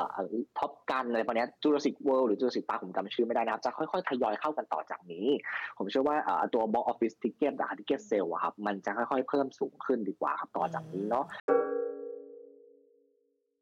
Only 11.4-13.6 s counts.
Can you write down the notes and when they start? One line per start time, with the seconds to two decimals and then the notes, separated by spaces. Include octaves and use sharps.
11.48 C#4 G#4 A#4 B4 D5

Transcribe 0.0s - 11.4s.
Top Gun อะไรพวกนี้ Jurassic World หรือ Jurassic Park ผมจำชื่อไม่ได้นะครับ จะค่อยๆ ทยอยเข้ากันต่อจากนี้ ผมเชื่อว่า ตัว box office ticket กับ ticket sale ครับมันจะค่อยๆ เพิ่มสูงขึ้นดีกว่าครับต่อจากนี้เนาะ